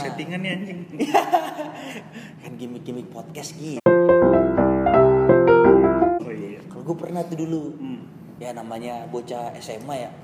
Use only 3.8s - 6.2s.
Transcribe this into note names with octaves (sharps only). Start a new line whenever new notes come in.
F3 C5
C5
C2
E5
C2 D5
F5
C3 E5
F3 C5
A#4
C2 G4
E4
F4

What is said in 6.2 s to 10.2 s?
Oh, iya. kalau gue pernah tuh dulu. Hmm. ya namanya bocah SMA ya.